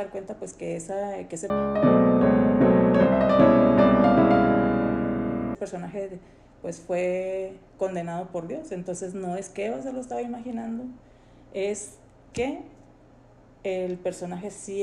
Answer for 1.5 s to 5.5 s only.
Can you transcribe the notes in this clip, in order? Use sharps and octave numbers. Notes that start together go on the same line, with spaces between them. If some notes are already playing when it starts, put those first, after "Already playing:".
Already playing: C#2 D5
D#5
B2 F#3 A3 C4 D5
C#2 C#5
B2 F#3 A3 C4 C#5
C#5
C2 C5
E5
D#5
D5
B2 G#3 C#4 E4 C#5
C2 D5
F5
B2 G#3 C#4 E4
F5